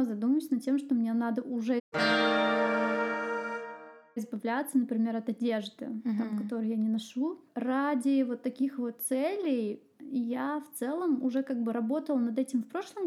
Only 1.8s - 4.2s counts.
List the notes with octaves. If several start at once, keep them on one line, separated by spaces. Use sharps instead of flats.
D#3 A3 A#3 A#4 D5